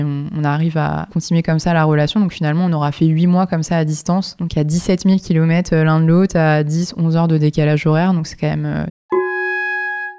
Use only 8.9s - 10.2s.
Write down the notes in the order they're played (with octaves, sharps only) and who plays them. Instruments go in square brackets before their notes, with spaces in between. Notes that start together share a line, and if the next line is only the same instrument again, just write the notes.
[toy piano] F#4 [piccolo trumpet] G#5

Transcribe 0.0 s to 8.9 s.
on, arrive à continuer comme ça la relation. Donc finalement, on aura fait 8 mois comme ça à distance, donc à 17 000 km l'un de l'autre, à 10-11 heures de décalage horaire, donc c'est quand même euh,